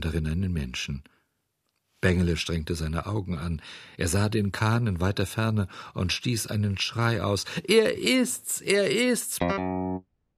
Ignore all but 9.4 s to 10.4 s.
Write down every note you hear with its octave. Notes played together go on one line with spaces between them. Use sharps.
F2
G3
F#2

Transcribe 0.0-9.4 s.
darin einen Menschen. Bengele strengte seine Augen an. Er sah den Kahn in weiter Ferne und stieß einen Schrei aus. Er ist's, er ist's,